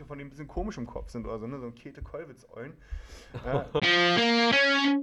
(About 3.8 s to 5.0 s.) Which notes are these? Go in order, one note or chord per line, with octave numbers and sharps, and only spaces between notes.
F3
A#3
C#4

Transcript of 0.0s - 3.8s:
von denen ein bisschen komisch im Kopf sind oder so, ne, so ein Käthe Kollwitz-Eulen. Ja,